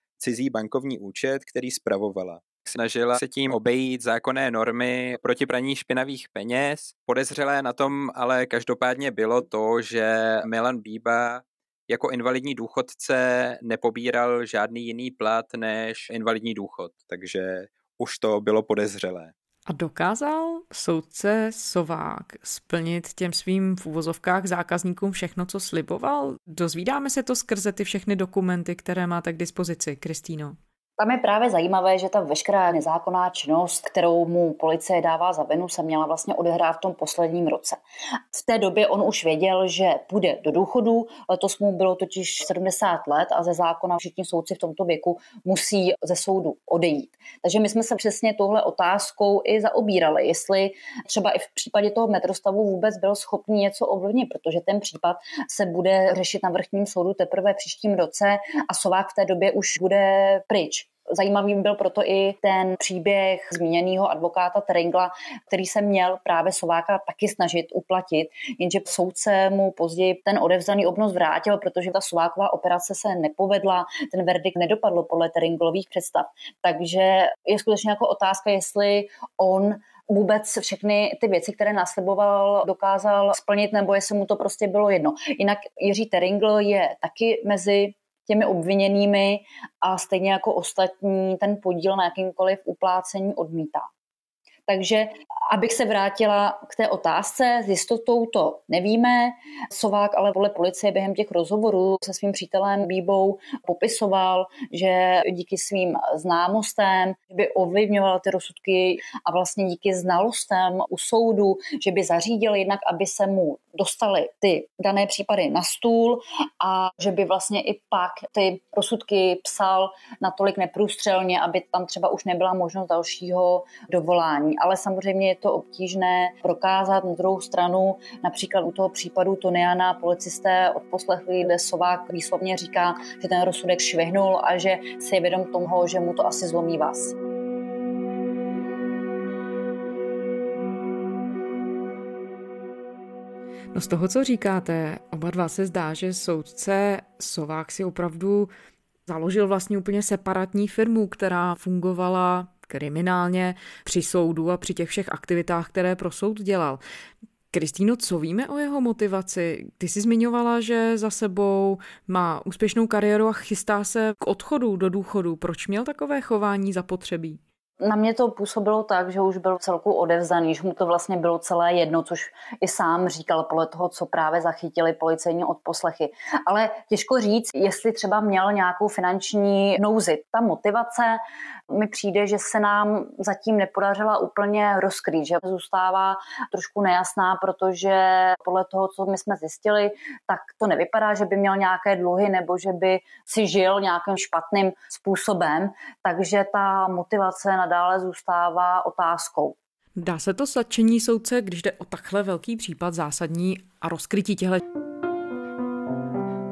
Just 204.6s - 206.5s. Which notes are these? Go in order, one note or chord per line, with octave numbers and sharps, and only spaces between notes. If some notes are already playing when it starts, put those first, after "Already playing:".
Already playing: F4
D4
F4
B3
B3
C3
G3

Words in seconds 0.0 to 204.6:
cizí bankovní účet, který spravovala. Snažila se tím obejít zákonné normy proti praní špinavých peněz. Podezřelé na tom ale každopádně bylo to, že Milan Bíba jako invalidní důchodce nepobíral žádný jiný plat než invalidní důchod, takže už to bylo podezřelé. A dokázal soudce Sovák splnit těm svým v úvozovkách zákazníkům všechno, co sliboval? Dozvídáme se to skrze ty všechny dokumenty, které máte k dispozici, Kristýno. Tam je právě zajímavé, že ta veškerá nezákonná činnost, kterou mu policie dává za vinu, se měla vlastně odehrát v tom posledním roce. V té době on už věděl, že půjde do důchodu, letos mu bylo totiž 70 let a ze zákona všichni soudci v tomto věku musí ze soudu odejít. Takže my jsme se přesně tohle otázkou i zaobírali, jestli třeba i v případě toho metrostavu vůbec byl schopný něco ovlivnit, protože ten případ se bude řešit na vrchním soudu teprve příštím roce a Sovák v té době už bude pryč. Zajímavý byl proto i ten příběh zmíněného advokáta Tringla, který se měl právě Sováka taky snažit uplatit, jenže soudce mu později ten odevzdaný obnos vrátil, protože ta Sováková operace se nepovedla, ten verdikt nedopadl podle Teringlových představ. Takže je skutečně jako otázka, jestli on vůbec všechny ty věci, které nasliboval, dokázal splnit, nebo jestli mu to prostě bylo jedno. Jinak Jiří Teringl je taky mezi těmi obviněnými a stejně jako ostatní ten podíl na jakýmkoliv uplácení odmítá. Takže abych se vrátila k té otázce, s jistotou to nevíme. Sovák ale vole policie během těch rozhovorů se svým přítelem Bíbou popisoval, že díky svým známostem by ovlivňoval ty rozsudky a vlastně díky znalostem u soudu, že by zařídil jednak, aby se mu dostali ty dané případy na stůl a že by vlastně i pak ty rozsudky psal natolik neprůstřelně, aby tam třeba už nebyla možnost dalšího dovolání. Ale samozřejmě je to obtížné prokázat. Na druhou stranu, například u toho případu Toniana policisté odposlechli, kde Sovák výslovně říká, že ten rozsudek švihnul a že si je vědom toho, že mu to asi zlomí vás. No z toho, co říkáte, oba dva se zdá, že soudce Sovák si opravdu založil vlastně úplně separatní firmu, která fungovala kriminálně při soudu a při těch všech aktivitách, které pro soud dělal. Kristýno, co víme o jeho motivaci? Ty jsi zmiňovala, že za sebou má úspěšnou kariéru a chystá se k odchodu do důchodu. Proč měl takové chování zapotřebí? Na mě to působilo tak, že už byl celku odevzdaný, že mu to vlastně bylo celé jedno, což i sám říkal podle toho, co právě zachytili policejní odposlechy. Ale těžko říct, jestli třeba měl nějakou finanční nouzi. Ta motivace mi přijde, že se nám zatím nepodařila úplně rozkrýt, že zůstává trošku nejasná, protože podle toho, co my jsme zjistili, tak to nevypadá, že by měl nějaké dluhy nebo že by si žil nějakým špatným způsobem, takže ta motivace nadále zůstává otázkou. Dá se to satčení soudce, když jde o takhle velký případ zásadní a rozkrytí těchto